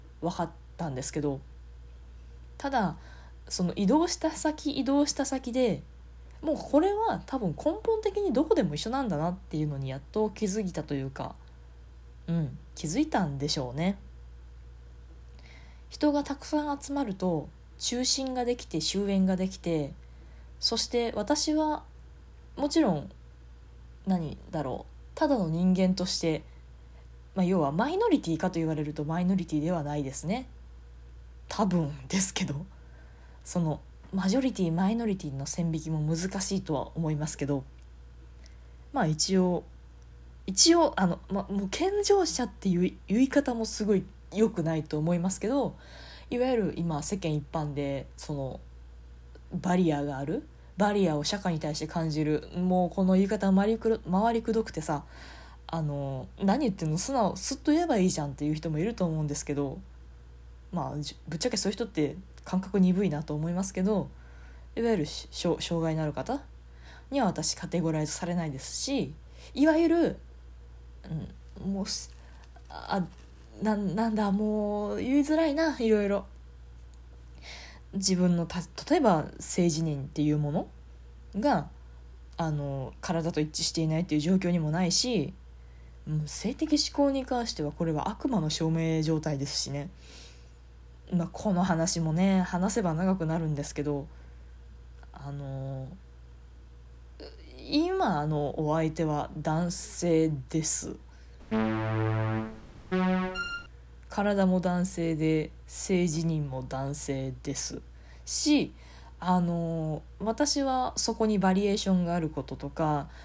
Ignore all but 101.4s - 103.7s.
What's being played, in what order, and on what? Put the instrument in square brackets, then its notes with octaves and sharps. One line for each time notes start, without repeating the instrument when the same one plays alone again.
[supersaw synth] A2
F#3
F6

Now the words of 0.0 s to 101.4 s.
分かったんですけどただその移動した先移動した先でもうこれは多分根本的にどこでも一緒なんだなっていうのにやっと気づいたというかうん気づいたんでしょうね。人がたくさん集まると中心ができて終焉ができてそして私はもちろん何だろう。ただの人間として、まあ、要はマイノリティかと言われるとマイノリティではないですね。多分ですけど。そのマジョリティマイノリティの線引きも難しいとは思いますけど。まあ一応一応あの、ま、もう健常者っていう言い方もすごい良くないと思いますけどいわゆる今世間一般でそのバリアがあるバリアを社会に対して感じる。もうこの言い方回りくど回りくどくてさあの何言ってんの素直すっと言えばいいじゃんっていう人もいると思うんですけどまあぶっちゃけそういう人って感覚鈍いなと思いますけどいわゆる障害のある方には私カテゴライズされないですしいわゆる、うん、もうあななんだもう言いづらいないろいろ。自分のた例えば性自認っていうものがあの体と一致していないっていう状況にもないし性的思考に関してはこれは悪魔の証明状態ですしね、まあ、この話もね話せば長くなるんですけどあの今のお相手は男性です。